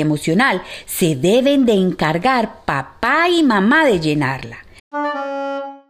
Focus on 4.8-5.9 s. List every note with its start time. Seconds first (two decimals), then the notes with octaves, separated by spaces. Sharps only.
4.93 D4
5.04 D5
5.14 C#4